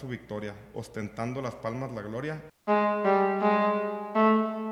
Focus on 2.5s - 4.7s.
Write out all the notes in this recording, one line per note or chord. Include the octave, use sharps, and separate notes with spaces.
G#3
G3
G#3
A3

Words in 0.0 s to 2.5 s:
su victoria, ostentando las palmas la gloria